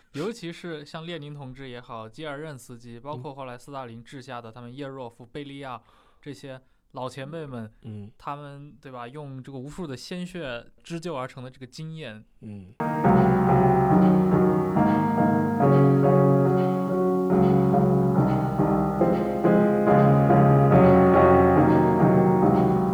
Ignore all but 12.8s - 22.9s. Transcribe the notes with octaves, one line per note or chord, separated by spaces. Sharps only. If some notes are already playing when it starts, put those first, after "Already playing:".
Already playing: D#3 A#3 D#4 A#4
C#2 C3 F#3
C#2 C3 F#3
F#2 D#3 F#3
F#2 D#3 F#3
G#2 D#3 A#3
G#2 D#3 A#3
C#3 F#3 C#4 G#4 C#5
C#3 F#3 C#4 G#4 C#5
F#3 C#4 F#4
F#3 C#4 F#4
C#2 C#3 F#3
C#2 C#3 F#3
C2 C3 D#3
C2 C3 D#3
F3 G#3 C4
F3 G#3 C4
D#2 C#3 F3 G#3
D#2 C#3 F3 G#3
F2 C3 F#3 C#4 F#4
F2 C3 F#3 C#4 F#4
C3 D#3 F#3 A#3 D#4
C3 D#3 F#3 A#3 D#4
C#2 C3 D#3 F#3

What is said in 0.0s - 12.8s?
尤其是像列宁同志也好，基尔任斯基，包括后来斯大林治下的他们叶若夫、贝利亚这些老前辈们，嗯他们对吧？用这个无数的鲜血织就而成的这个经验，嗯。